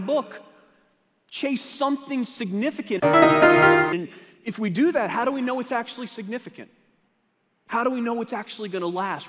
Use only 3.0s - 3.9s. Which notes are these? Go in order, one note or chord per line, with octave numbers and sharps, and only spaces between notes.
D#3 D4
E4
D#4
D#3
D#4 F4
D#3
F4 G4